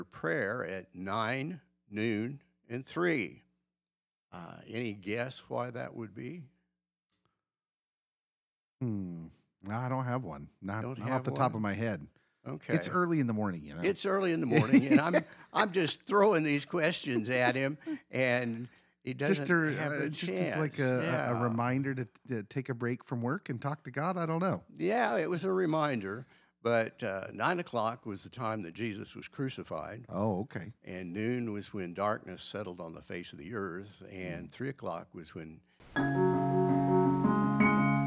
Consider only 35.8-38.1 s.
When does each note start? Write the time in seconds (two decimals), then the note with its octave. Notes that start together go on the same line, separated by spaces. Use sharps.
35.96 C#3 G#6
36.15 F#3
36.33 C#3
36.51 F#3
36.69 C#3
36.88 F#3
37.05 C#3
37.24 G#3
37.42 C#3
37.60 G#3 C#7
37.78 C#3